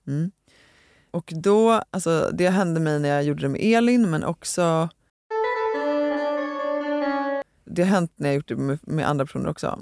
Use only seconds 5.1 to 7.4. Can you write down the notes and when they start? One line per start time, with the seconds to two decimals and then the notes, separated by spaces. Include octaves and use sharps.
5.31 A4
5.44 B4
5.56 A4
5.74 D4
6.11 C#4
6.16 D4
6.37 C#5
6.59 D4
6.80 D4
7.01 C#4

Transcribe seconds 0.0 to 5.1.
Mm. Och då, alltså, det hände mig när jag gjorde det med Elin, men också